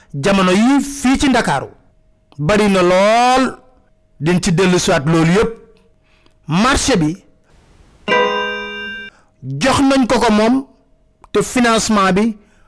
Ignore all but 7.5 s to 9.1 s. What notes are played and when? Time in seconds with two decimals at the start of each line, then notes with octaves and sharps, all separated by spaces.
8.08 G#3 B4 G6 D7 F7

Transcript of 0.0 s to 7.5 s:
jamono yi fii ci ndakaaru. Bari na lool. Din ci dellusiwaat loolu yëpp marché bi